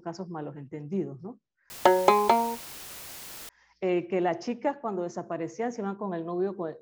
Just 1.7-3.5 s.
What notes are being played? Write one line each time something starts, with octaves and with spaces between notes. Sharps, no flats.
F#3
G#3
A#3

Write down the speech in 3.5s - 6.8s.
Eh, que las chicas cuando desaparecían se iban con el novio